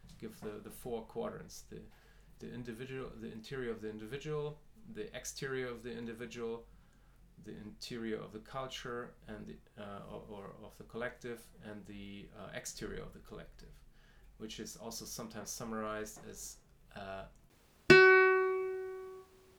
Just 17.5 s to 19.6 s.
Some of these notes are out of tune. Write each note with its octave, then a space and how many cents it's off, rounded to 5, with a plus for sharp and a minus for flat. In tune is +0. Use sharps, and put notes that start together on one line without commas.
F#4 +30